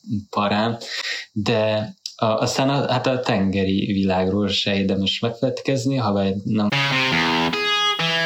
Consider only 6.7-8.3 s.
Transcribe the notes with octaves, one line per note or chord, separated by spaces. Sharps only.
C#3
C3
E2
G#4
E3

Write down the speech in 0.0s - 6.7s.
parám, de a, aztán a, hát a tengeri világról se érdemes megfelelkezni, ha nem